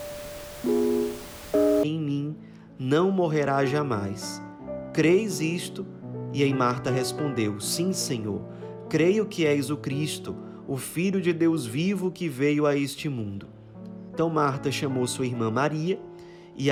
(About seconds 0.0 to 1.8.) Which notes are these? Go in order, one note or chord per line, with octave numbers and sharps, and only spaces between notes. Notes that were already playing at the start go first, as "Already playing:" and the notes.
Already playing: D5
B3 F4 G#4
D4 G#4 D#5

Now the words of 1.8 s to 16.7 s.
em mim, não morrerá jamais. Creis isto? E aí Marta respondeu: Sim, Senhor. Creio que és o Cristo, o Filho de Deus vivo que veio a este mundo. Então Marta chamou sua irmã Maria e